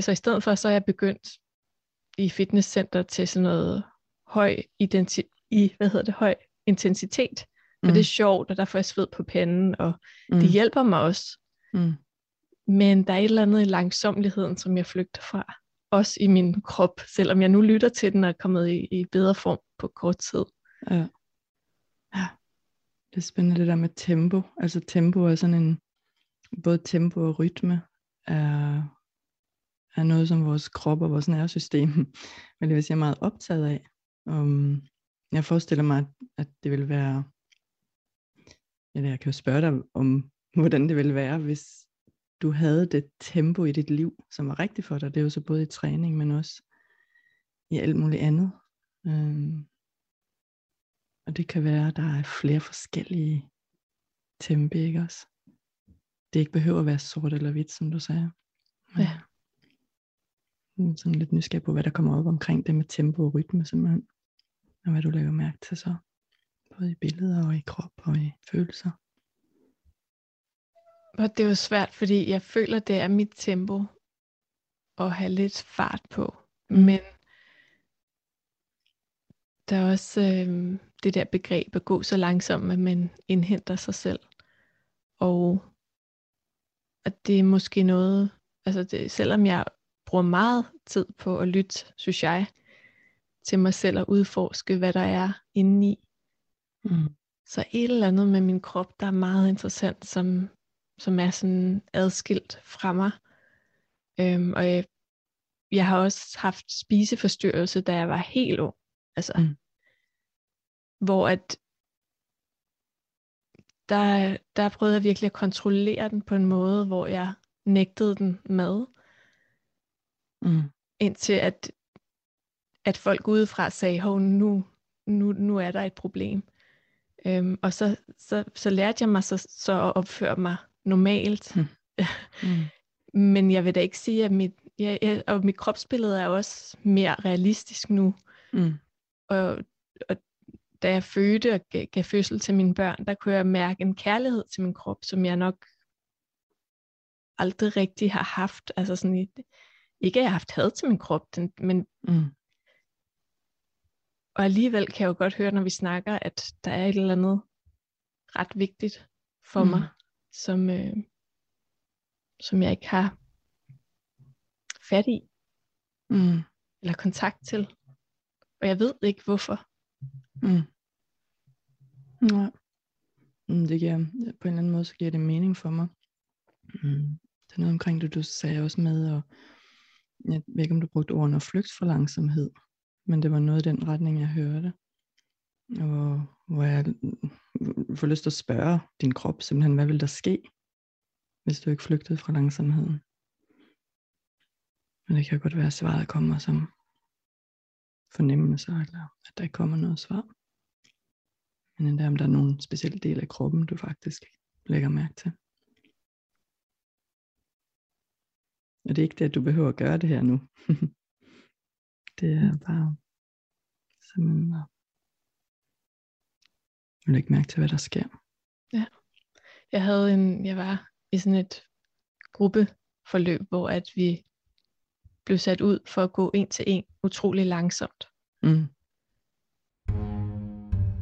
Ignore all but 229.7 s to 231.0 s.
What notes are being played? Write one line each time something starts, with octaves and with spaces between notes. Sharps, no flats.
G#2
G2